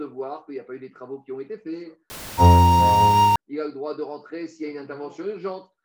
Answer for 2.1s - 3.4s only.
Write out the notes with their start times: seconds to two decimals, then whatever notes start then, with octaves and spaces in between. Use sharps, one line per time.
2.38 F2 A#5
2.79 G#2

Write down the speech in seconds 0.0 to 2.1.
voir qu'il n'y a pas eu des travaux qui ont été faits.